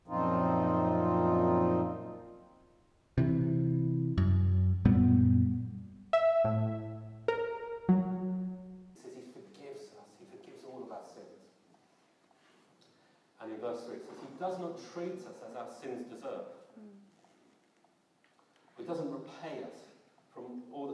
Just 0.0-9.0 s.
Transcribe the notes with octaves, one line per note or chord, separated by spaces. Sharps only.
F#2 A#2 F3 C4 D#4 F4
C3 E3
F#2
F#2 A#2 G3 B3
E5
A2
A#4
F#3